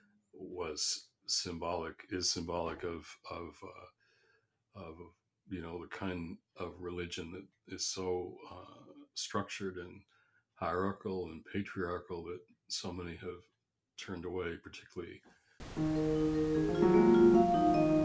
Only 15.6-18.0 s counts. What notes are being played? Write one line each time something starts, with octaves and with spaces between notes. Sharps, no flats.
D#3 D#5
A#4
D#4
A#4
D#3 G#4
F3
F4
F#3
G#3 A#3
F4
F#3 F5
F3 D#4
D#3 D#5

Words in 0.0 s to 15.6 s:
was symbolic is symbolic of of uh, of you know the kind of religion that is so uh, structured and hierarchical and patriarchal that so many have turned away, particularly